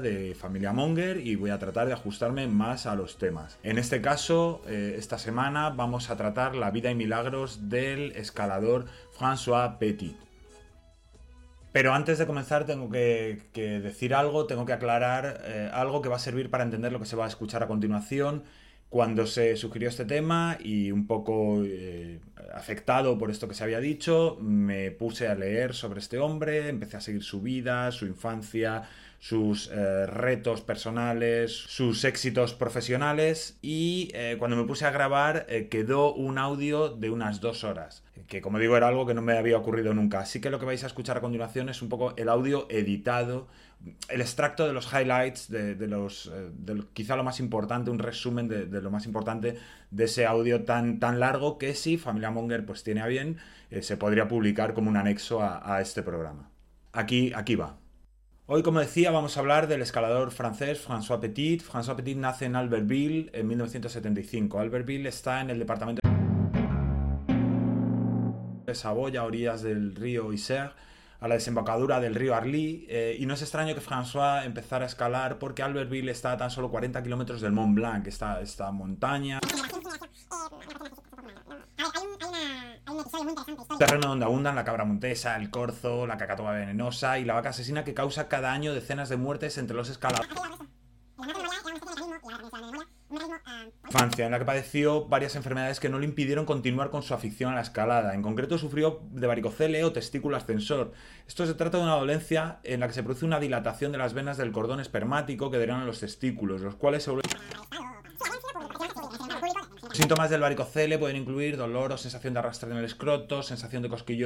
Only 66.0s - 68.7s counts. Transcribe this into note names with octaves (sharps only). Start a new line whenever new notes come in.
G2 B2 E3 G#3
B1 F#3 G#3 A#3
C#2
A#2 F#3 C4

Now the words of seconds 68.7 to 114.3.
de Saboya, a orillas del río Isère, a la desembocadura del río Arly, eh, y no es extraño que François empezara a escalar porque Albertville está a tan solo 40 kilómetros del Mont Blanc, esta, esta montaña. Terreno donde abundan la cabra montesa, el corzo, la cacatoa venenosa y la vaca asesina que causa cada año decenas de muertes entre los escaladores. Francia, en la que padeció varias enfermedades que no le impidieron continuar con su afición a la escalada. En concreto sufrió de varicocele o testículo ascensor. Esto se trata de una dolencia en la que se produce una dilatación de las venas del cordón espermático que derivan a los testículos, los cuales se vuelven... Síntomas del varicocele pueden incluir dolor o sensación de arrastre en el escroto, sensación de cosquillo